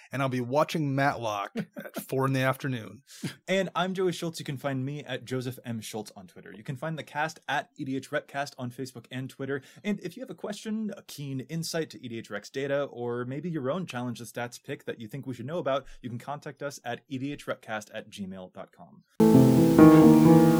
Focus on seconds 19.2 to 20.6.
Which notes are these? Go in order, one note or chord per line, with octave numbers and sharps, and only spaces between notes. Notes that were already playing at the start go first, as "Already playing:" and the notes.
Already playing: E3 A3
C3
E3
D#3 E3
A#3
E3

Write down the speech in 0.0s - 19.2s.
and I'll be watching Matlock at four in the afternoon. And I'm Joey Schultz. You can find me at Joseph M. Schultz on Twitter. You can find the cast at EDHRECast on Facebook and Twitter. And if you have a question, a keen insight to EDHREC's data, or maybe your own challenge the stats pick that you think we should know about, you can contact us at edhrecast at gmail.com.